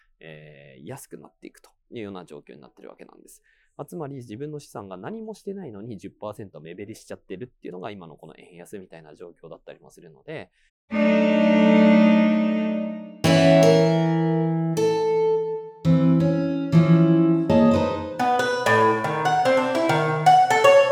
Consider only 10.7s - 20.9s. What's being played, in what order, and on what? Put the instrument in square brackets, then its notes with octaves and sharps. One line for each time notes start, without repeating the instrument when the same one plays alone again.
[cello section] F#3 A3 D4 D#4
[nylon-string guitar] E3 [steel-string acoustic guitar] B3 C#4 E5
[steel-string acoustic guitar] A#4
A4
E3 C4
C#4
E3 F3 C#4 E4
A#3 G#4 C#5 D#5 A5
D#4 B4 C5
[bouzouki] B3
B4
A2
D#3
F#5
C4
D4
E4
D#3
F#5
A4
C#5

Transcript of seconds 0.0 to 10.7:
えー安くなっていくというような状況になってるわけなんです。まあ、つまり自分の資産が何もしてないのに10%目減りしちゃってるっていうのが今のこの円安みたいな状況だったりもするので、